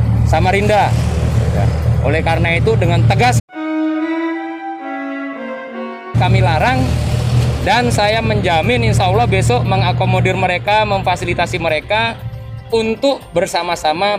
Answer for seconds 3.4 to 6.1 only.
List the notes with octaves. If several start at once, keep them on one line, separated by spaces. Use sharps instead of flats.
D#4 F#5
E4
G5
C#4 E5
A#3 C5
A#3 F#4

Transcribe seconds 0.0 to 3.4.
Samarinda. Ya. Oleh karena itu dengan tegas